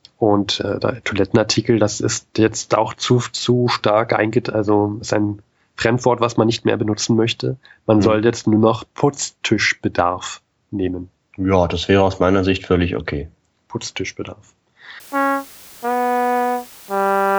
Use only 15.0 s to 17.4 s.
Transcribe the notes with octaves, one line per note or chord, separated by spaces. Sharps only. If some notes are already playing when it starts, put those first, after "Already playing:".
C#4
B3
G3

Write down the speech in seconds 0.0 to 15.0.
Und äh, Toilettenartikel, das ist jetzt auch zu, zu stark einget, also ist ein Fremdwort, was man nicht mehr benutzen möchte. Man Mhm. soll jetzt nur noch Putztischbedarf nehmen. Ja, das wäre aus meiner Sicht völlig okay. Putztischbedarf.